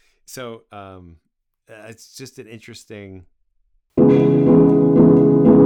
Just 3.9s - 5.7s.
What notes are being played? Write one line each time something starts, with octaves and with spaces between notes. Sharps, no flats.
C#3 E3 G#3 B3
C#3 E3 G#3 B3
C#3 E3 G#3 B3
C#3 E3 G#3 B3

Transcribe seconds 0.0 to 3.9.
so um uh, it's just an interesting